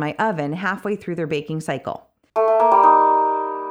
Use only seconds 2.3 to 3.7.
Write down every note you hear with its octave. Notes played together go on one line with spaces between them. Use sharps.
A3
A3
A#3
G3
D#4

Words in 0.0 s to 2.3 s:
my oven halfway through their baking cycle.